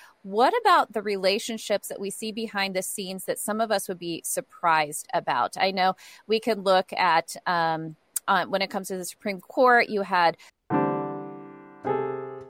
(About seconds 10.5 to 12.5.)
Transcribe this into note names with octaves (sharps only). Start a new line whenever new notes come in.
D3 E3 G3 C4 D4
C3 G#4 A4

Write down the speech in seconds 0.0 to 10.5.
What about the relationships that we see behind the scenes that some of us would be surprised about? I know we could look at um, uh, when it comes to the Supreme Court, you had